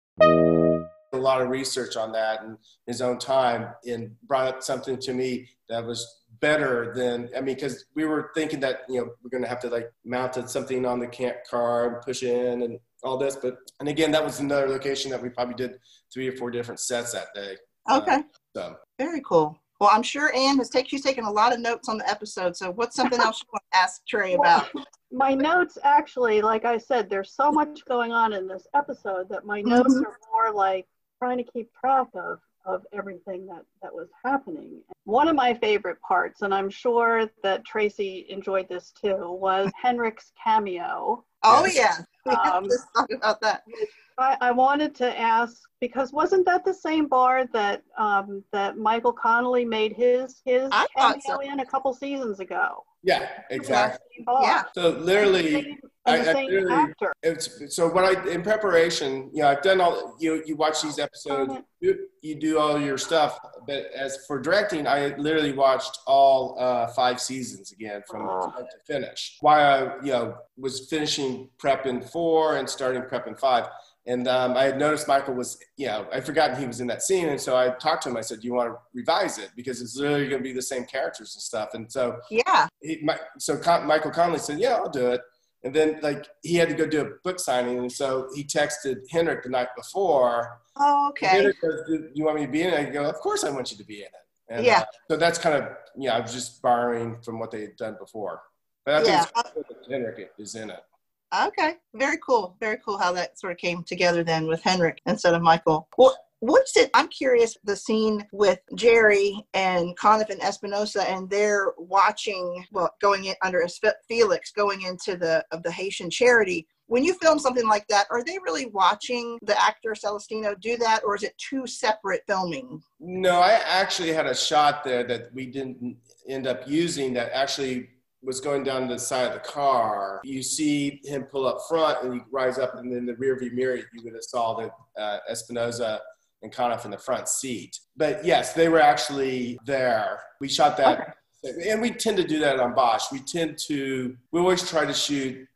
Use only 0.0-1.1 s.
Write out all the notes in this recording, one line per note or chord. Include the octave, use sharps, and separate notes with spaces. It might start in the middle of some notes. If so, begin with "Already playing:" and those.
E2 D#5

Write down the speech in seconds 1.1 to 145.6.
a lot of research on that in his own time and brought up something to me that was better than, I mean, because we were thinking that, you know, we're going to have to like mount something on the camp car and push in and all this. But and again, that was another location that we probably did three or four different sets that day. Okay. Uh, so Very cool. Well, I'm sure Anne has taken she's taken a lot of notes on the episode. So what's something else you want to ask Trey about? My notes actually, like I said, there's so much going on in this episode that my notes Mhm. are more like trying to keep track of of everything that that was happening. One of my favorite parts, and I'm sure that Tracy enjoyed this too, was Henrik's cameo. Oh Yes. yeah. Um, talk about that. I, I wanted to ask because wasn't that the same bar that um, that Michael Connelly made his his I cameo so. in a couple seasons ago? Yeah, exactly. Yeah. So literally, Same- I- and the I same literally- actor. it's so what I in preparation, you know, I've done all you you watch these episodes, you, you do all your stuff, but as for directing, I literally watched all uh, five seasons again from Oh. start to finish. While I you know was finishing prep in four and starting prep in five. And um, I had noticed Michael was, you know, I'd forgotten he was in that scene. And so I talked to him. I said, Do you want to revise it? Because it's literally going to be the same characters and stuff. And so Yeah. he, my, so Con, Michael Connelly said, "Yeah, I'll do it." And then like he had to go do a book signing, and so he texted Henrik the night before. Oh, okay. Henrik goes, "Do you want me to be in it?" I go, "Of course, I want you to be in it." And, Yeah. uh, so that's kind of you know, I was just borrowing from what they had done before. But I think Yeah. it's cool that Henrik is in it. Okay. Very cool. Very cool how that sort of came together then with Henrik instead of Michael. Well, what's it? I'm curious the scene with Jerry and Conniff and Espinosa and they're watching, well, going in under Felix going into the of the Haitian charity. When you film something like that, are they really watching the actor Celestino do that, or is it two separate filming? No, I actually had a shot there that we didn't end up using that actually was going down the side of the car. You see him pull up front and you rise up, and then the rear view mirror, you would have saw the uh, Espinoza and Conniff in the front seat. But yes, they were actually there. We shot that. And we tend to do that on Bosch. We tend to, we always try to shoot